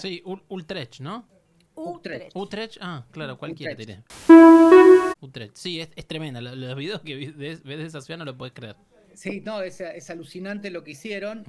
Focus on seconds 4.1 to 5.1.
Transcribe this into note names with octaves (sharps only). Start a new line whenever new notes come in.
E4
F#4